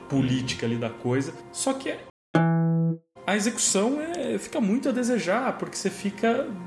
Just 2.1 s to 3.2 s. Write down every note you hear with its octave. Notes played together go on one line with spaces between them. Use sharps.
E3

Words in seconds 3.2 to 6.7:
a execução é, fica muito a desejar, porque você fica